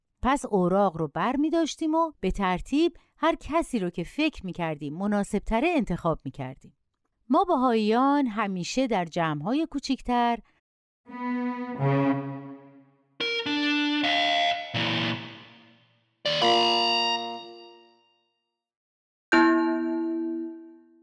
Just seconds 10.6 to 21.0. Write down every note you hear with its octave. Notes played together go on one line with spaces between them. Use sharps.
B3
C#3
A#4
D4
D#5 F5
A#2 E3
D#2 D5
A#2 A#5 B5
B3 E4 G6